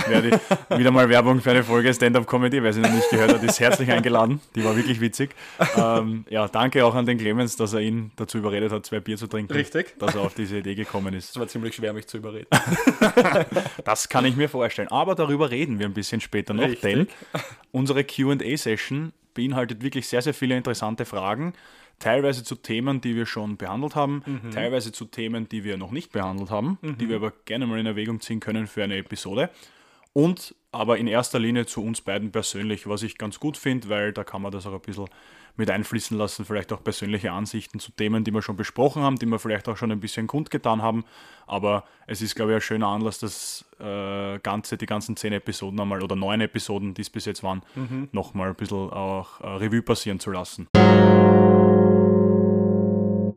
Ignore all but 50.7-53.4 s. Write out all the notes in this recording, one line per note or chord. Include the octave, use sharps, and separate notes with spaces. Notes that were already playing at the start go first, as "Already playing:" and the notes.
G#2 F#3 F4 A#4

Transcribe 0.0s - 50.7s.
Wer die, wieder mal Werbung für eine Folge Stand-Up-Comedy, wer sie noch nicht gehört hat, ist herzlich eingeladen. Die war wirklich witzig. Ähm, ja, danke auch an den Clemens, dass er ihn dazu überredet hat, zwei Bier zu trinken. Richtig. Dass er auf diese Idee gekommen ist. Es war ziemlich schwer, mich zu überreden. das kann ich mir vorstellen. Aber darüber reden wir ein bisschen später noch, Richtig. denn unsere QA-Session beinhaltet wirklich sehr, sehr viele interessante Fragen. Teilweise zu Themen, die wir schon behandelt haben, teilweise zu Themen, die wir noch nicht behandelt haben, die wir aber gerne mal in Erwägung ziehen können für eine Episode. Und aber in erster Linie zu uns beiden persönlich, was ich ganz gut finde, weil da kann man das auch ein bisschen mit einfließen lassen, vielleicht auch persönliche Ansichten zu Themen, die wir schon besprochen haben, die wir vielleicht auch schon ein bisschen kundgetan haben. Aber es ist, glaube ich, ein schöner Anlass, das äh, Ganze, die ganzen zehn Episoden einmal oder neun Episoden, die es bis jetzt waren, mhm. nochmal ein bisschen auch äh, Revue passieren zu lassen.